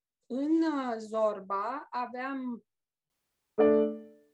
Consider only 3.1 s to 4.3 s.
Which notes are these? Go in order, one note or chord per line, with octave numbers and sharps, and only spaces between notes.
A3 D4 A4 D5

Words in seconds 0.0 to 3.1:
în uh, Zorba aveam,